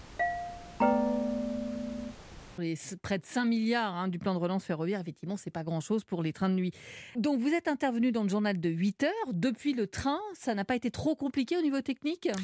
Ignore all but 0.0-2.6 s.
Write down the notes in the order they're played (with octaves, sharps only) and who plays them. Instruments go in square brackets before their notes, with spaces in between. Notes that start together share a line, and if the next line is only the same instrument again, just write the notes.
[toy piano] F5
[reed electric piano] A3 B3 D5 [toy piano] B4 G5 A#5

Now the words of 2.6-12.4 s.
les près de 5 milliards hein, du plan de relance ferroviaire, effectivement, c'est pas grand-chose pour les trains de nuit. Donc, vous êtes intervenu dans le journal de 8 heures. Depuis le train, ça n'a pas été trop compliqué au niveau technique?